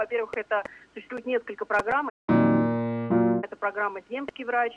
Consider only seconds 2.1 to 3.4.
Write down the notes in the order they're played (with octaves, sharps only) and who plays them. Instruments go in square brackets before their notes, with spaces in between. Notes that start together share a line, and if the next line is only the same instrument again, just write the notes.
[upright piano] F2 D#3 F#3 A#3 D#4 [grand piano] A#2
[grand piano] A#2 [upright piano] F#3 A#3 F4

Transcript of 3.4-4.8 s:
Это программа «Земский врач».